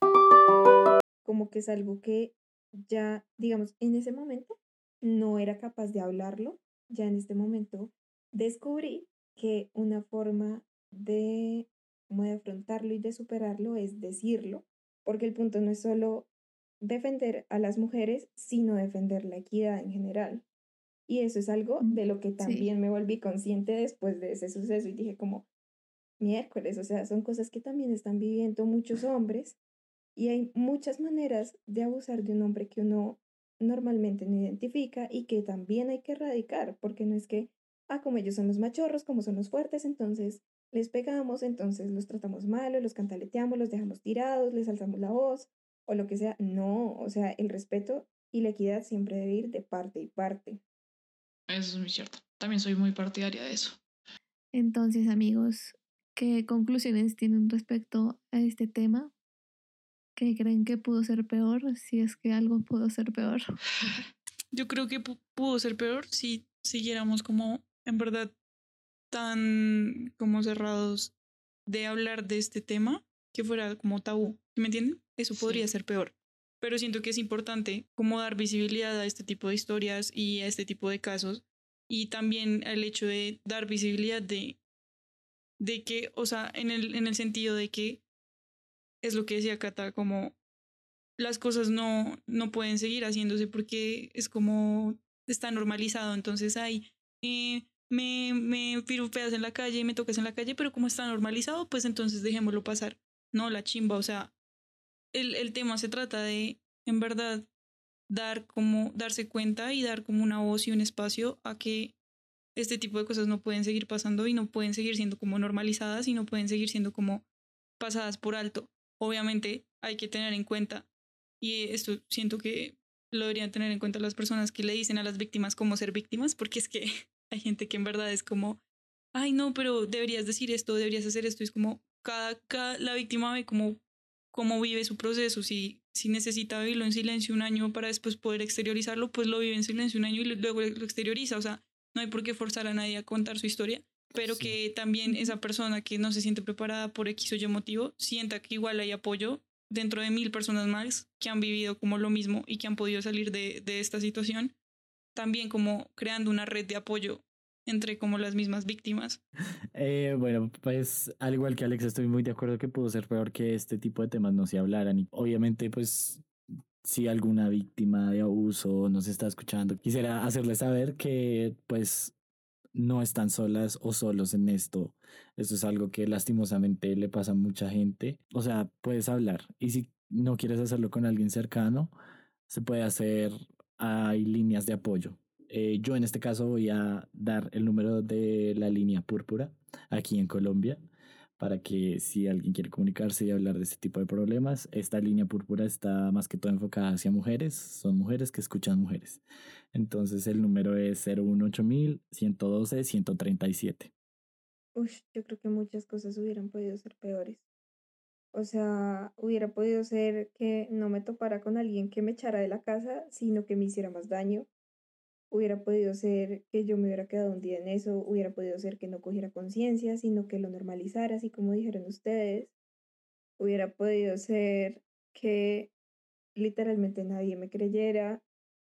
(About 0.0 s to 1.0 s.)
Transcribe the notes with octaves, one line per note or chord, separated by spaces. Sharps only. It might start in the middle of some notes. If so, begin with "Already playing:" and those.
G4
D6
D5
G3
B4
E5